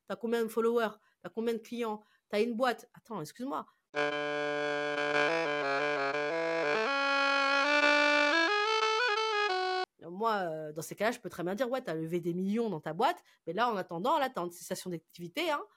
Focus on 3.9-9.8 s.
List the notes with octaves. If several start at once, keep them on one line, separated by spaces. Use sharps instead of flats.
D3
D3
D3
D3
E3
D3
C#3
D3
C#3
D3
E3
D3
A3
C#4
D4
D4
E4
G#4
A4
A4
B4
G#4
A4
G#4
F#4